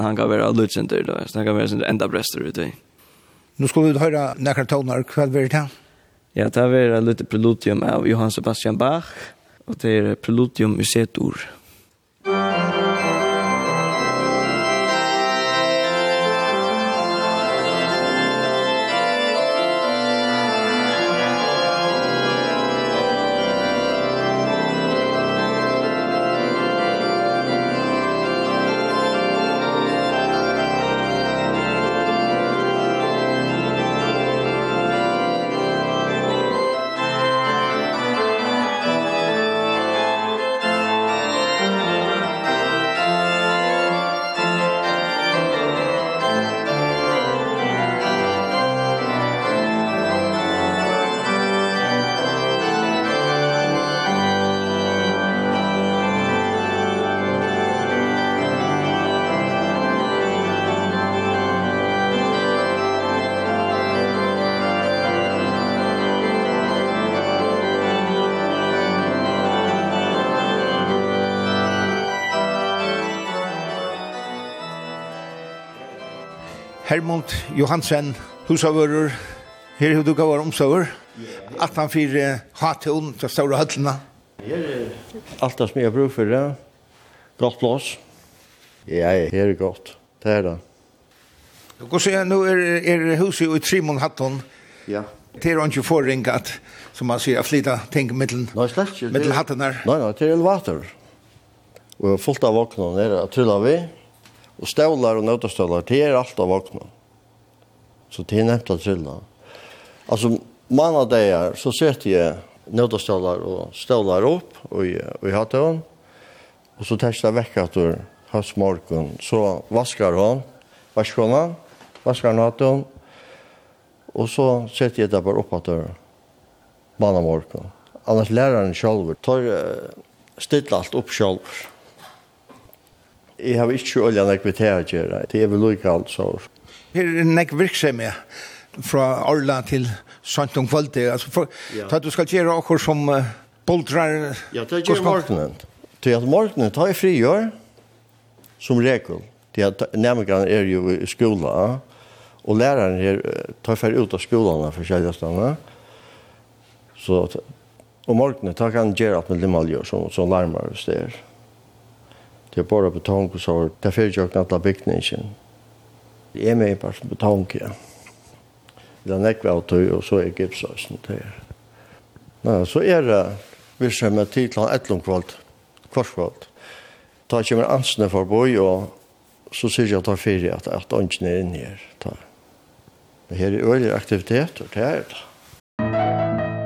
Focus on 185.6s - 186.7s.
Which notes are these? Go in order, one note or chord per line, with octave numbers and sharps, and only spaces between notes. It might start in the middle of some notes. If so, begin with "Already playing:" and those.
A2 D#5
E5
F#5
E3
E5
A2
D#5